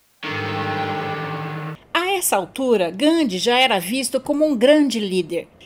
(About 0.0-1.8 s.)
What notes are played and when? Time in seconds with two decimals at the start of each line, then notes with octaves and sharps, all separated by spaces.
0.24 G#2 D3 D#3 G3 G5